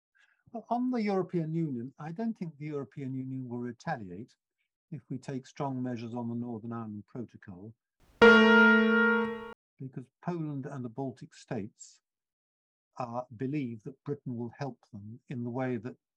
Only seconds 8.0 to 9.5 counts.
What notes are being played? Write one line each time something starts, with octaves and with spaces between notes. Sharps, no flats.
A3 A#4